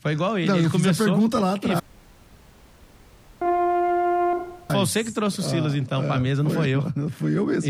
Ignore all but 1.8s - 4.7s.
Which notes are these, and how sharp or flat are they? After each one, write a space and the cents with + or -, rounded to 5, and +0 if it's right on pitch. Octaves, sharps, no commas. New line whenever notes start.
F4 +10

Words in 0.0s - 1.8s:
Foi igual ele. Não, ele eu fiz a começou. pergunta lá atrás.